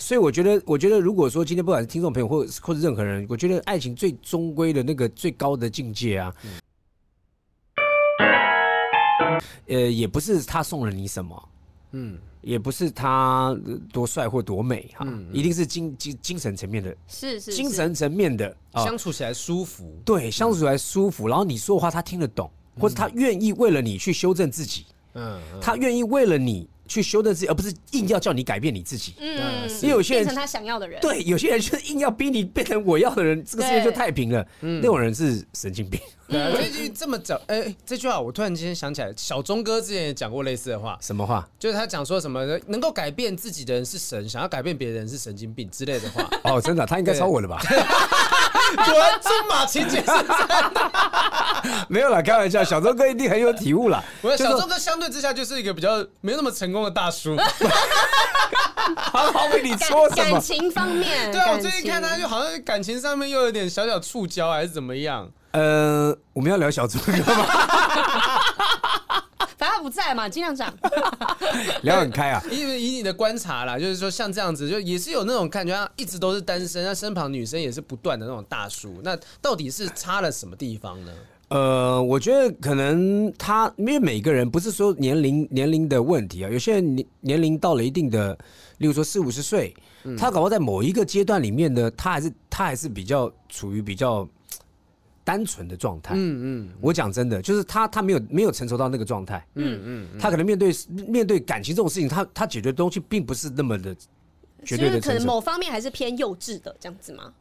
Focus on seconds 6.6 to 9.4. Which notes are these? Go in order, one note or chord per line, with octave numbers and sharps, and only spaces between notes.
D5
G#3 B3 D#4 C5 C#5
A#4 E5 F#5 G#5 B5
G#5 A5 C6
D#3 E3 E4 B4